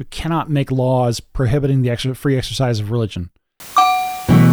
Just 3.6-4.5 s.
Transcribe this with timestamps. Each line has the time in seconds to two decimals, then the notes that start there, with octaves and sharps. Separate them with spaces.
3.77 F#5 D6
4.28 B2 E3 A3